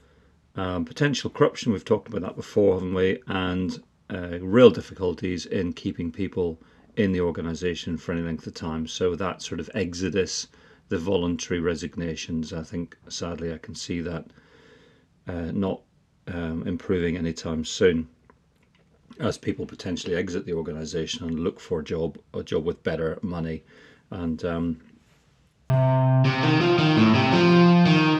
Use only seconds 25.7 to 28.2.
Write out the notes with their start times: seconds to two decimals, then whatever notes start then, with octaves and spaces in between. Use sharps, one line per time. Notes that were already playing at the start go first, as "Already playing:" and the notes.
Already playing: C3
26.25 C3
26.43 D#3
26.61 F3
26.79 D#3
26.97 A2
27.14 C3
27.33 F3
27.86 D#3